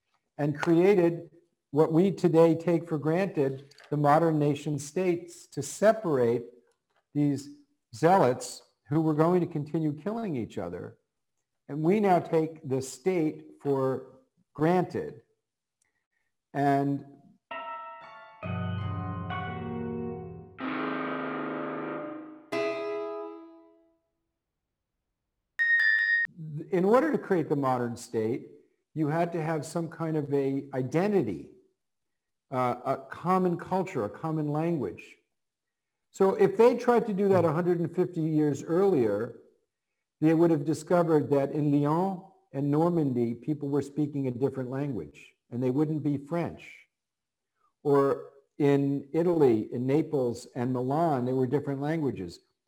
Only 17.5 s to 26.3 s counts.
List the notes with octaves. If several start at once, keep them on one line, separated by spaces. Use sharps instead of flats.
E5 A#5
F5 A5 C#6
G2 B2 F3 D#5 F#5
E1 C6
G4 F#5 C#6
A#3 F#4
C3 D#3
E4 G#4
A#6
A6
A#6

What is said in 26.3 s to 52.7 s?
in order to create the modern state, you had to have some kind of a identity, uh, a common culture, a common language. So if they tried to do that 150 years earlier, they would have discovered that in Lyon and Normandy, people were speaking a different language and they wouldn't be French. Or in Italy, in Naples and Milan, there were different languages.